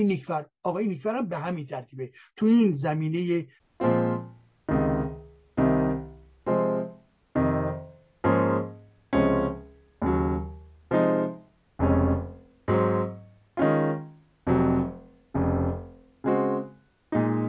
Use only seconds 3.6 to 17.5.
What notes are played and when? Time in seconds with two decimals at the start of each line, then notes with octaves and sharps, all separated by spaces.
3.80 A#2 F3 G#3 C4 F4
4.69 C#2 C3 D#3
5.57 C2 C3 D#3
6.46 C3 F3 G#3 C4
7.35 F2 C3 D#3
8.24 G#2 F3 A#3 C#4 G#4
9.13 C#2 C3 F3 G#3 C#4
10.02 D#2 C#3 F#3
10.91 C3 F3 G#3 D#4
11.79 F1 F2 C#3 G#3 C#4
12.68 G#2 F#3 C4
13.57 D#3 G#3 C#4 F4
14.47 F1 F2 C3 F#3
15.34 F1 F2 C#3
16.24 C#3 G#3 C4 F#4
17.12 A#2 G#3 D#4